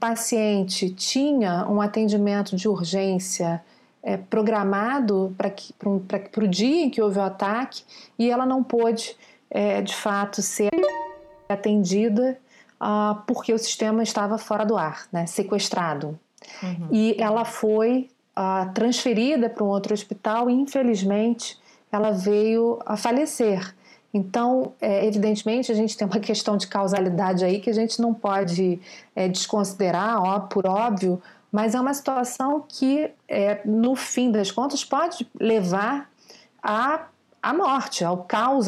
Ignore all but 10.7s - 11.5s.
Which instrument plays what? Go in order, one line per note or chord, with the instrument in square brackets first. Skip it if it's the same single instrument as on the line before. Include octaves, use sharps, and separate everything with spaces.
[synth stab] E4
F#4
D5
A#5